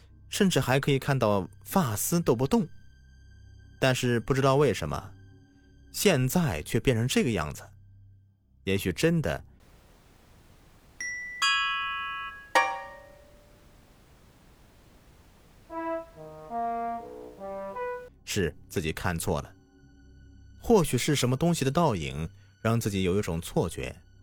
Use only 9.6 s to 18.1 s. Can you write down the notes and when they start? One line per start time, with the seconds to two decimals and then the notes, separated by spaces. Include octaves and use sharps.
11.01 B6
11.42 C#6 E6 G#6 D#7 F7 F#7
12.55 C#5 D5 G5 A#5
15.70 E4
16.14 D#3
16.50 A#3
16.99 B1
17.38 G3
17.74 B4